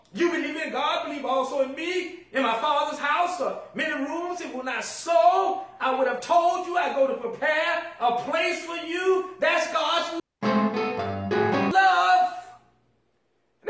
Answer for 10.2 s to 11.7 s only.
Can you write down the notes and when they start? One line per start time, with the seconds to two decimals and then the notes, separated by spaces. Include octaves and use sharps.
10.43 G#3 A3 C4 A4 C5
10.74 B3 A4
10.97 G2 F5
11.31 A2 F#4 G#4
11.52 G3 B3 C#4 C#5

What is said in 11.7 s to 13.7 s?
love. And